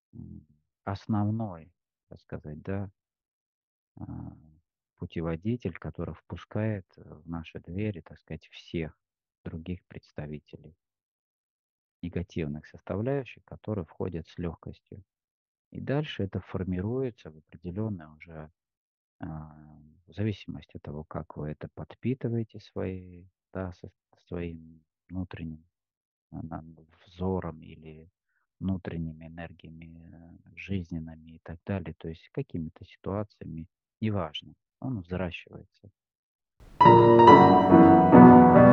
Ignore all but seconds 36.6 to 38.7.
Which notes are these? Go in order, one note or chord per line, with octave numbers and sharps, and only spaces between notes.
B5
A#2 A#3 A#5
A#5
F#2 D3 G3 B5
F#2 E3 B3
E2 B2 F#3 B3
B2 G3